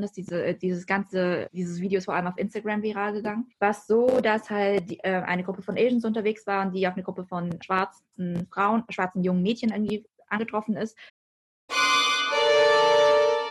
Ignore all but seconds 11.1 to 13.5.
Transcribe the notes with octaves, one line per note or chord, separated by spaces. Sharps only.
C6 D6 D#6 F#6
A4 A#4 D5